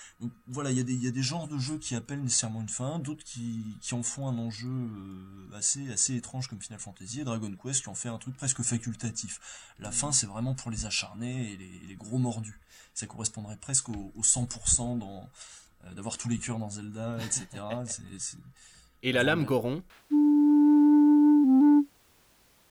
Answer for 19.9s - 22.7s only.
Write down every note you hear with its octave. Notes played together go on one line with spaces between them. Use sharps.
D4
C4
D4